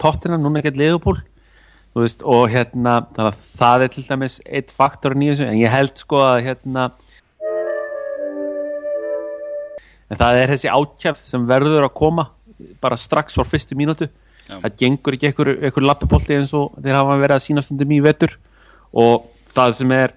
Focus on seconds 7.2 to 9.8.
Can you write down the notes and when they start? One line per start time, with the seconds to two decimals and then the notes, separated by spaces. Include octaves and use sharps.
7.41 F4 A4 C#5 D#5
7.58 C#5
7.66 D5
7.92 C#5
8.16 D4 G4 C5 D5
8.92 E4 A4 C5